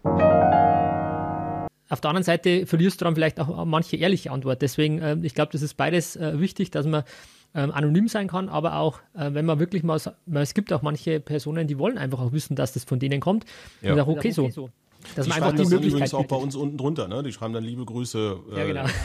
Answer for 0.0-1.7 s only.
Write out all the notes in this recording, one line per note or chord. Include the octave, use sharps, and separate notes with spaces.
G#1 F#2 F3 A#3
D#5
F5
F#5
F5 G#5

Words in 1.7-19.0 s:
auf der anderen Seite verlierst du dann vielleicht auch manche ehrliche Antwort. Deswegen, äh, ich glaube, das ist beides äh, wichtig, dass man ähm, anonym sein kann, aber auch, äh, wenn man wirklich mal, es gibt auch manche Personen, die wollen einfach auch wissen, dass das von denen kommt. Ja. Und auch okay, okay so. Das die schreiben das übrigens auch bei uns unten drunter, ne? Die schreiben dann liebe Grüße äh, ja, genau.